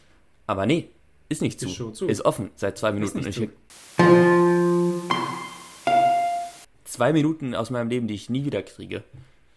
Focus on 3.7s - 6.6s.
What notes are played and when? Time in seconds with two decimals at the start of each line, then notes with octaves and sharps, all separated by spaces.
3.99 F3
5.11 C6
5.87 F5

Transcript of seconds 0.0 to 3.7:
Aber nee, ist nicht zu. Ist, zu. ist offen seit zwei Minuten. Ich habe